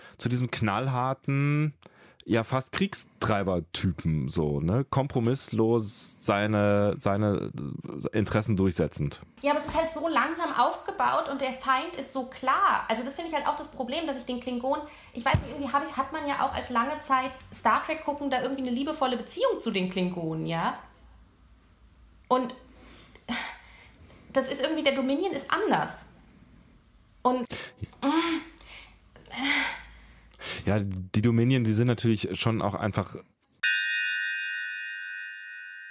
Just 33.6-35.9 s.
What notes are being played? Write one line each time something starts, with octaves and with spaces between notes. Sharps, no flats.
F#6 G6 A6 A#6 D#7 F7